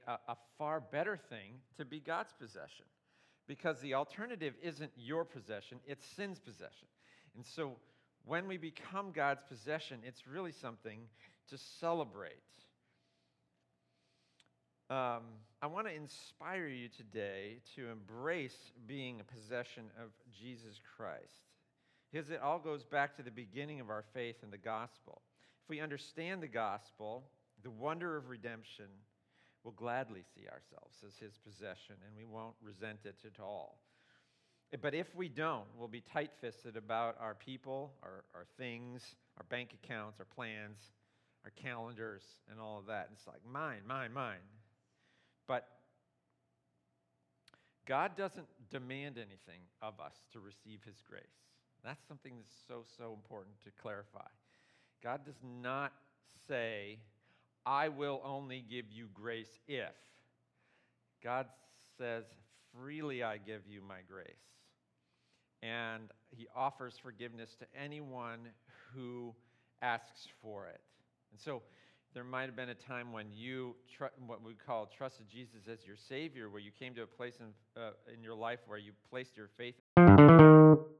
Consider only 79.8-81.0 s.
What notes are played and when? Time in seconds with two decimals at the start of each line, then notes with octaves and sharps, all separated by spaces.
79.97 F3
80.07 G2
80.18 D3
80.28 E3
80.39 D#3